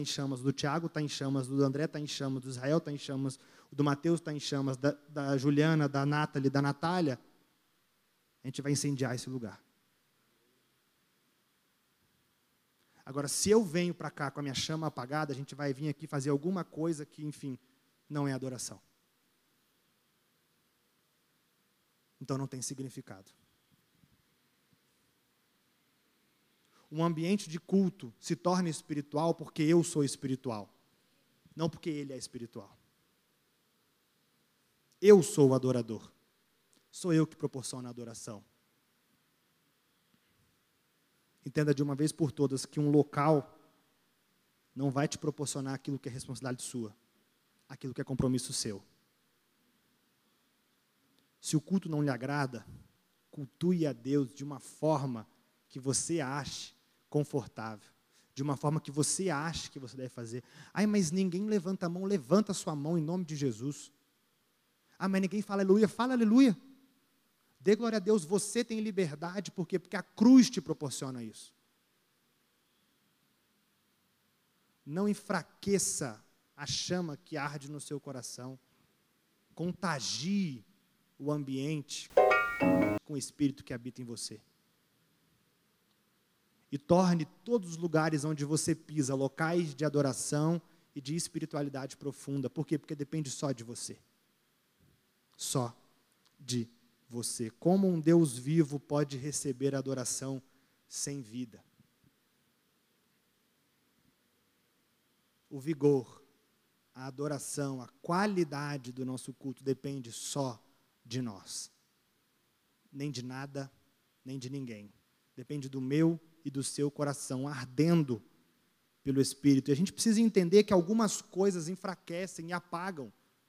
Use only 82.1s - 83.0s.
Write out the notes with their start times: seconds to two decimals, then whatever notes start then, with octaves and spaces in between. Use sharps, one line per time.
82.17 G4 G#4 B4 C5 D#5 F#5
82.30 D6 F6 A#6 C#7 D#7
82.60 A#1 F#2 C3 C#5 E7
82.81 G#2 C#7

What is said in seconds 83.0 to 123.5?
com o espírito que habita em você e torne todos os lugares onde você pisa locais de adoração e de espiritualidade profunda. Por quê? Porque depende só de você. Só de você. Como um Deus vivo pode receber adoração sem vida? O vigor, a adoração, a qualidade do nosso culto depende só de nós. Nem de nada, nem de ninguém. Depende do meu e do seu coração, ardendo pelo Espírito. E a gente precisa entender que algumas coisas enfraquecem e apagam